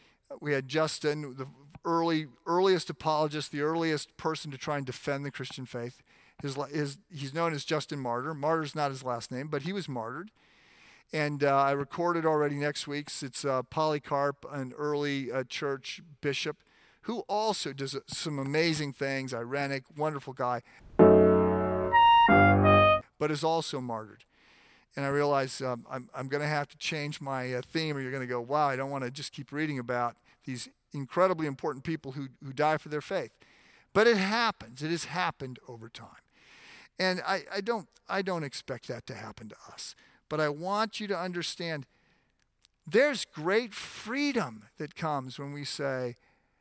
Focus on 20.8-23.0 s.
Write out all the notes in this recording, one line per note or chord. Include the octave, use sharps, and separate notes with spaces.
F#2 A3 D#4
A#5
G1 G2 F5
D#5